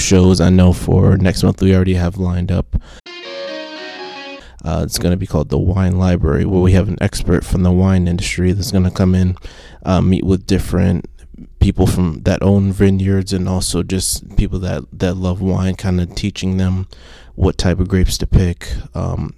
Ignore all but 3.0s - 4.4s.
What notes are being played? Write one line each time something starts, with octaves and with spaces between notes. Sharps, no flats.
F4
A#4 C#5
D#4
C#4 F#4
D3 G#5
C#4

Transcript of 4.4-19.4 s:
uh, it's going to be called the wine library where we have an expert from the wine industry that's going to come in uh, meet with different people from that own vineyards and also just people that that love wine kind of teaching them what type of grapes to pick um,